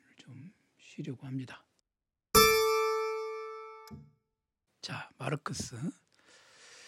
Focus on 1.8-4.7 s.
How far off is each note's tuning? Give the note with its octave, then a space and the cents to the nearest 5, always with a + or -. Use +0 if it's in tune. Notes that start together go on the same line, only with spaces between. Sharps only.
A4 +0 D6 +0